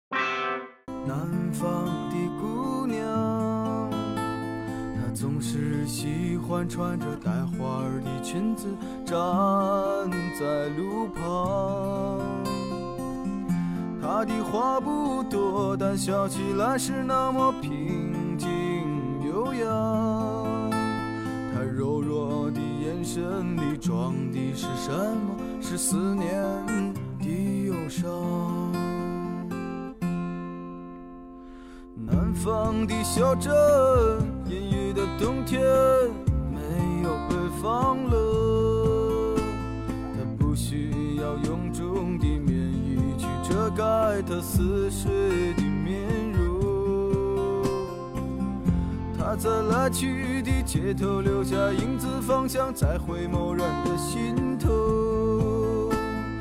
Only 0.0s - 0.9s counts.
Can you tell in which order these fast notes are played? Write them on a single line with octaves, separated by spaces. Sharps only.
C4 G4 E5 B3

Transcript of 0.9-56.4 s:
南方的姑娘，她总是喜欢穿着带花儿的裙子站在路旁。她的话不多，但笑起来是那么平静悠扬。她柔弱的眼神里装的是什么？是思念的忧伤。南方的小镇，阴雨的冬天，没有北方冷。他不需要臃遮盖他似水的面容。他在来去的街头留下影子，方向在回眸人的心头。